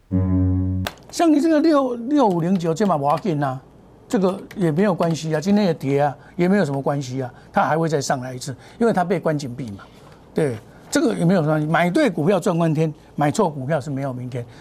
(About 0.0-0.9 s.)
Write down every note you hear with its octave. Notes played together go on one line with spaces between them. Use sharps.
F#2